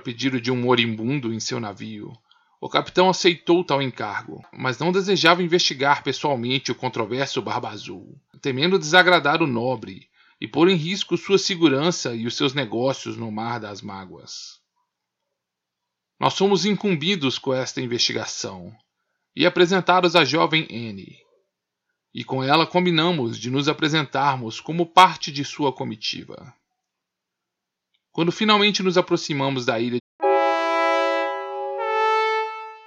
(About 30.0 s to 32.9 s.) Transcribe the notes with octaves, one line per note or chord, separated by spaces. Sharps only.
E4 G4 C#5 G#5
A4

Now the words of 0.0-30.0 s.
pedido de um moribundo em seu navio, o capitão aceitou tal encargo, mas não desejava investigar pessoalmente o controverso Barba Azul, temendo desagradar o nobre e pôr em risco sua segurança e os seus negócios no Mar das Mágoas. Nós somos incumbidos com esta investigação e apresentados à jovem Anne, e com ela combinamos de nos apresentarmos como parte de sua comitiva. Quando finalmente nos aproximamos da ilha